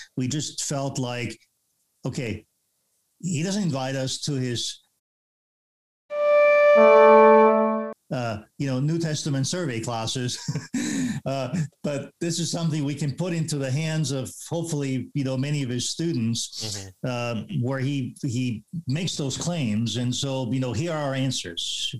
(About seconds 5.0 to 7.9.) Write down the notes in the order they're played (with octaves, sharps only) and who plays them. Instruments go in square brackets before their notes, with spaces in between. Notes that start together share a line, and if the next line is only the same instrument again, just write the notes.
[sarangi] D5
[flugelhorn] A3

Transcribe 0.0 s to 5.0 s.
we just felt like, okay, he doesn't invite us to his